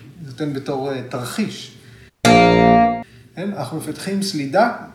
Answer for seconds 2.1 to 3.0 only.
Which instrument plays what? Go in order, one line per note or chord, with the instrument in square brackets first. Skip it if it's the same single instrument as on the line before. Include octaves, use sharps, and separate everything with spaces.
[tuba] A#1 [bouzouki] A#3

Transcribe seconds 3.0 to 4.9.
כן? אנחנו מפתחים סלידה